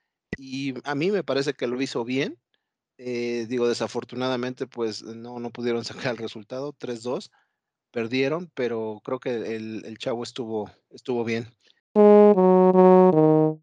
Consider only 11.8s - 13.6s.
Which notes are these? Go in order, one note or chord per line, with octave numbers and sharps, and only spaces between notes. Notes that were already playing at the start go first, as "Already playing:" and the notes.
G#3
F#3
F#3
D#3